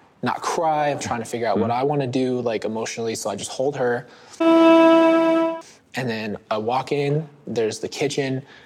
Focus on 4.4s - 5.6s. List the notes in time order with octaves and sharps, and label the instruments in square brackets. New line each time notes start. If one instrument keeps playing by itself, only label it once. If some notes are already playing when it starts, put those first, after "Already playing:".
Already playing: [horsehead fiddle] E4